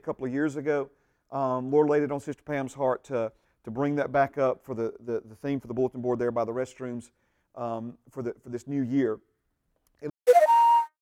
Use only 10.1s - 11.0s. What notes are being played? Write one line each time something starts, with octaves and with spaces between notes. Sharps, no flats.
B4
F5
D#5
A#5